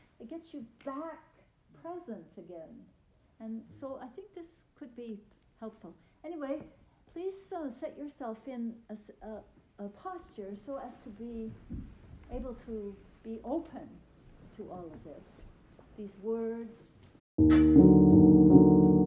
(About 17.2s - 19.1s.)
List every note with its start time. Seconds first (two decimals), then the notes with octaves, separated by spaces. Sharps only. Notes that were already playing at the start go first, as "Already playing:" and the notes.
17.38 D#2
17.76 D3 F#3
18.12 D#2
18.50 D3 F#3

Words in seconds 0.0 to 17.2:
It gets you back present again. And so I think this could be helpful. Anyway, please uh, set yourself in a, a, a posture so as to be able to be open to all of this. These words,